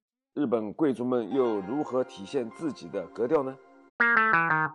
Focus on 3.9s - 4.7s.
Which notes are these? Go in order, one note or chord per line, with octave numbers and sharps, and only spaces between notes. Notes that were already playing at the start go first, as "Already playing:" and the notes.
A#3
A3
E3
D#3